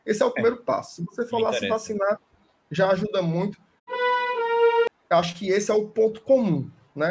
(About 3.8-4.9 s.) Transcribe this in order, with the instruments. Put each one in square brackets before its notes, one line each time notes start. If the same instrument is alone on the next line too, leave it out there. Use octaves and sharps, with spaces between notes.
[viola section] B4
A#4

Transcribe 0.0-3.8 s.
Esse é o primeiro é. passo. Se você for lá se vacinar, já ajuda muito.